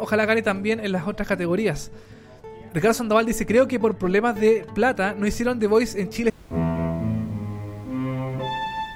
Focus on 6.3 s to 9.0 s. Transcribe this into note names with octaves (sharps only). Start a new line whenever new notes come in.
E2
A2
G#2
C3
A5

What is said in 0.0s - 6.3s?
Ojalá gane también en las otras categorías. Ricardo Sandoval dice, creo que por problemas de plata no hicieron The Voice en Chile